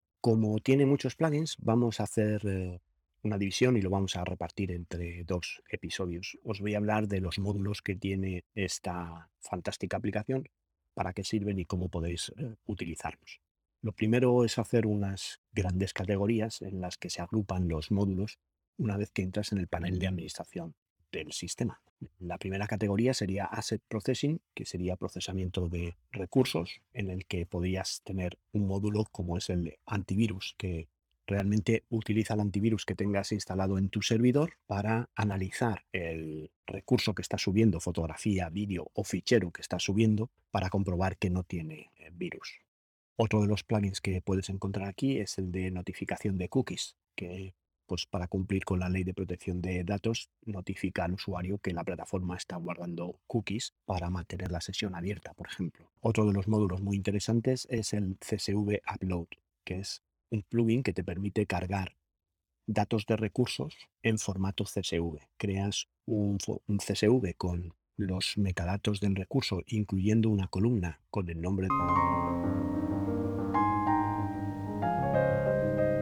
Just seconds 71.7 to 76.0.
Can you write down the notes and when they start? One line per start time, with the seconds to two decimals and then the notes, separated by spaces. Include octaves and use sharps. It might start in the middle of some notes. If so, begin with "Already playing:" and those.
Already playing: C#3 C6 D#6
71.79 F2
71.88 C6
71.95 F2 A#5 C#6
72.12 F2
72.27 C4
72.43 G2
72.59 G2
72.74 D#4
72.91 G2
73.07 A#3
73.23 G2
73.38 G2
73.54 G#2 G#5 C6
73.71 G#2
73.86 G#2 G5 A#5
74.03 G#2
74.18 G2
74.35 G2
74.50 D#3
74.66 G#3
74.82 F3 F5 G#5
74.98 C#2 C#5
75.14 C#2 C5 D#5
75.31 C#2
75.46 G3 C5 D#5
75.62 G#2
75.77 C5 D#5